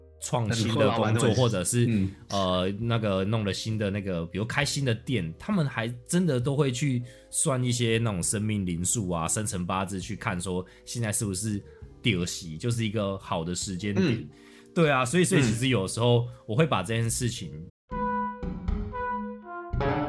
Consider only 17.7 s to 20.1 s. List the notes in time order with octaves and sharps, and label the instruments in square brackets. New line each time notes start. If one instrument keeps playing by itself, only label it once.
[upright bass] G#3 [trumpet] B4
[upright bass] F3
G#3
[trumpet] B4
F4
[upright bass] B2
C#3
D3